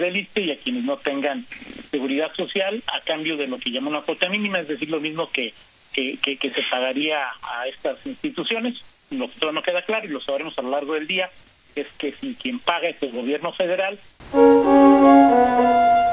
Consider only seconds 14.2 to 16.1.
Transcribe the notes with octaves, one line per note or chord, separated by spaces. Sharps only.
C#4 A#4
C#4 G4
C#4 F5
B3
F5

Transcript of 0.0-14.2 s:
del ISTE y a quienes no tengan seguridad social a cambio de lo que llama una cuota mínima, es decir, lo mismo que, que, que, se pagaría a estas instituciones. Lo que todavía no queda claro y lo sabremos a lo largo del día es que si quien paga es el gobierno federal